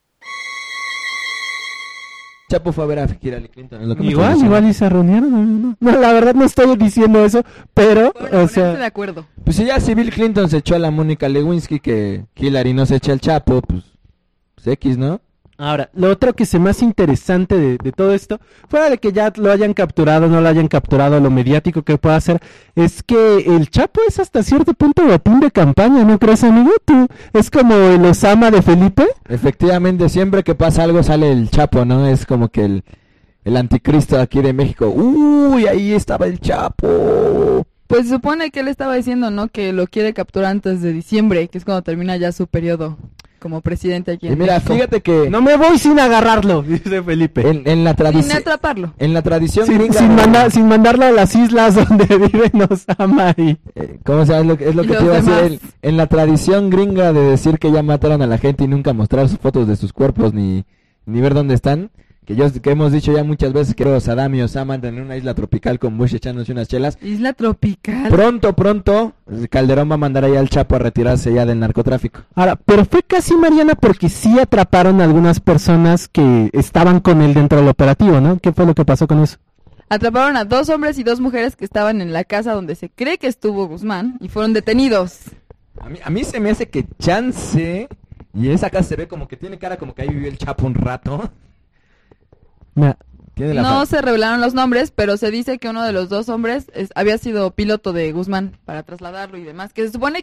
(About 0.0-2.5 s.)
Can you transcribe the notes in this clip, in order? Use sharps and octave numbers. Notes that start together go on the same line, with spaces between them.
C#6 B6 C7